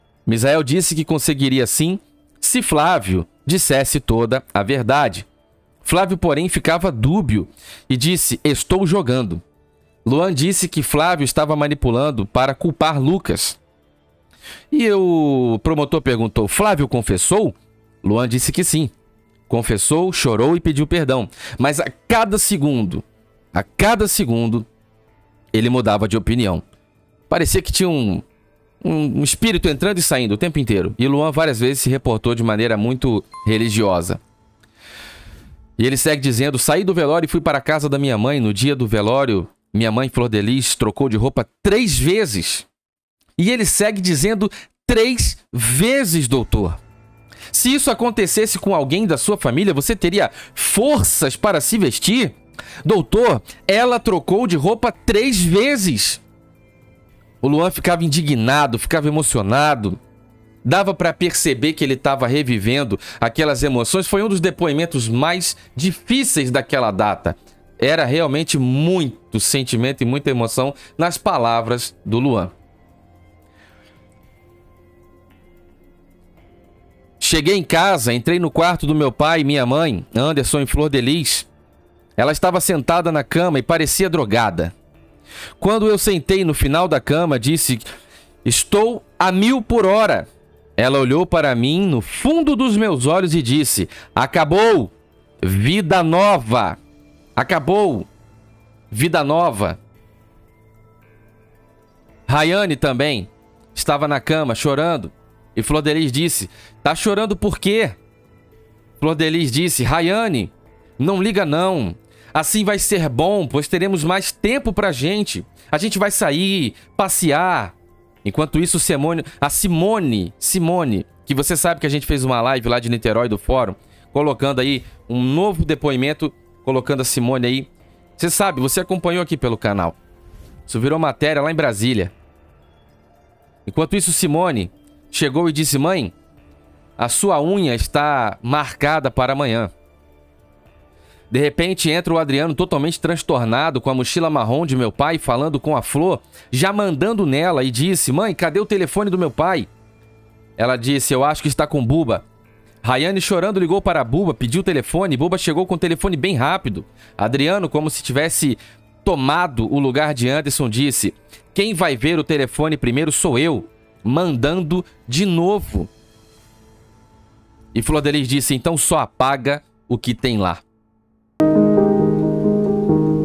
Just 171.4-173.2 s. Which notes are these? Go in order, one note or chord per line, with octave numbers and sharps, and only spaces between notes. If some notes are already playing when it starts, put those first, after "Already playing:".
Already playing: D#3 G#3 D#4
G#3
G4
D#3
D#4
G#3
G4
D#3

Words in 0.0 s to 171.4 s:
Misael disse que conseguiria sim se Flávio dissesse toda a verdade. Flávio, porém, ficava dúbio e disse: Estou jogando. Luan disse que Flávio estava manipulando para culpar Lucas. E o promotor perguntou: Flávio confessou? Luan disse que sim. Confessou, chorou e pediu perdão. Mas a cada segundo, a cada segundo, ele mudava de opinião. Parecia que tinha um, um, espírito entrando e saindo o tempo inteiro. E Luan várias vezes se reportou de maneira muito religiosa. E ele segue dizendo: Saí do velório e fui para a casa da minha mãe. No dia do velório, minha mãe Flor Delis trocou de roupa três vezes. E ele segue dizendo: Três vezes, doutor. Se isso acontecesse com alguém da sua família, você teria forças para se vestir? Doutor, ela trocou de roupa três vezes. O Luan ficava indignado, ficava emocionado. Dava para perceber que ele estava revivendo aquelas emoções. Foi um dos depoimentos mais difíceis daquela data. Era realmente muito sentimento e muita emoção nas palavras do Luan. Cheguei em casa, entrei no quarto do meu pai e minha mãe, Anderson e Flor Delis. Ela estava sentada na cama e parecia drogada. Quando eu sentei no final da cama, disse: Estou a mil por hora. Ela olhou para mim no fundo dos meus olhos e disse: Acabou! Vida nova! Acabou! Vida nova! Rayane também estava na cama chorando e Flor disse: Tá chorando por quê? Flor disse: Rayane, Não liga não. Assim vai ser bom, pois teremos mais tempo pra gente. A gente vai sair, passear. Enquanto isso, Simone, a Simone, Simone, que você sabe que a gente fez uma live lá de Niterói do fórum, colocando aí um novo depoimento, colocando a Simone aí. Você sabe, você acompanhou aqui pelo canal. Isso virou matéria lá em Brasília. Enquanto isso, Simone chegou e disse: Mãe, a sua unha está marcada para amanhã. De repente entra o Adriano totalmente transtornado com a mochila marrom de meu pai, falando com a Flor, já mandando nela e disse: Mãe, cadê o telefone do meu pai? Ela disse: Eu acho que está com Buba. Rayane chorando ligou para Buba, pediu o telefone. Buba chegou com o telefone bem rápido. Adriano, como se tivesse tomado o lugar de Anderson, disse: Quem vai ver o telefone primeiro sou eu, mandando de novo. E Flor Delis disse: Então só apaga o que tem lá.